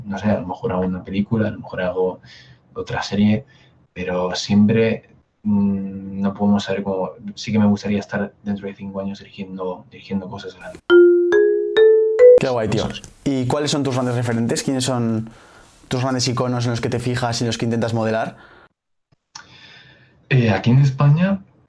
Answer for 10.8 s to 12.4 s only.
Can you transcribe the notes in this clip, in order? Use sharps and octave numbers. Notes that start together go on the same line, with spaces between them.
F4
G#4
A4
B4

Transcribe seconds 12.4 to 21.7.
Qué guay, tío. ¿Y cuáles son tus grandes referentes? ¿Quiénes son tus grandes iconos en los que te fijas y en los que intentas modelar? Eh, aquí en España,